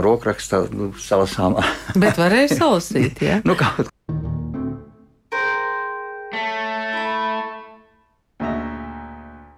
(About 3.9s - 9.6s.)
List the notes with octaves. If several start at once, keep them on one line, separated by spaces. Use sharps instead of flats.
D1 A2 D#3
D#2 A#2 D#3
D1 D2 A3 C4
G#4 A#4 C5 G5
A3 C#5
E4 A4 B5
D2 A#2 C#3 D#5 E5 A#5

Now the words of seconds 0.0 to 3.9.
rokrakstā, nu, salasāmā. Bet varēja salasīt, jā? Ja? nu, kaut